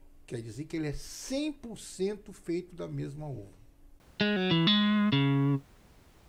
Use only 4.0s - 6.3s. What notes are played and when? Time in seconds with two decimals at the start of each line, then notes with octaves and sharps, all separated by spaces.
4.21 G#3
4.36 F#3
4.51 E3
4.67 G#3
5.12 C#3